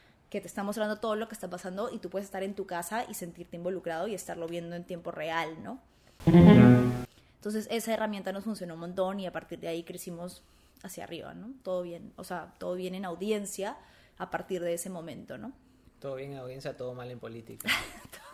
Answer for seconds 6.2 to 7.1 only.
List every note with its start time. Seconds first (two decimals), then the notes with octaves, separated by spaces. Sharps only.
6.27 E3
6.34 F3
6.40 F2
6.47 G#3
6.53 B2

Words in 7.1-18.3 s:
Entonces esa herramienta nos funcionó un montón y a partir de ahí crecimos hacia arriba, ¿no? Todo bien, o sea, todo bien en audiencia a partir de ese momento, ¿no? Todo bien en audiencia, todo mal en política.